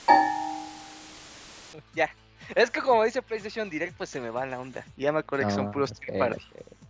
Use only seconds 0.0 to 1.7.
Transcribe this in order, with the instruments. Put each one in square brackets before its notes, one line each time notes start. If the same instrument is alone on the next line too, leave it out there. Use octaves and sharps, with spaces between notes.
[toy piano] D#4 E5 G5 G#5 A#5